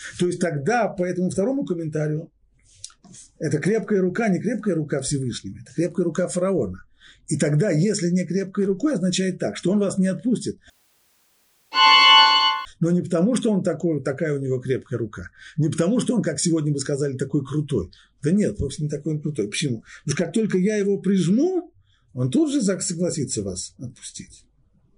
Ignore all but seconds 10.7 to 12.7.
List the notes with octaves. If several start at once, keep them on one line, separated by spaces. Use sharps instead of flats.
A5 C6 C#6 F#6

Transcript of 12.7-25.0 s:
Но не потому, что он такой, такая у него крепкая рука. Не потому, что он, как сегодня бы сказали, такой крутой. Да нет, вовсе не такой он крутой. Почему? Потому что как только я его прижму, он тут же согласится вас отпустить.